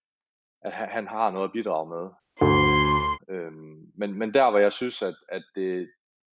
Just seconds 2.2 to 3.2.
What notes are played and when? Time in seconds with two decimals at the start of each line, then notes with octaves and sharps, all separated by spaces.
2.41 D2 C6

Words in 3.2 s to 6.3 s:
Øhm, men, men der, hvor jeg synes, at, at det,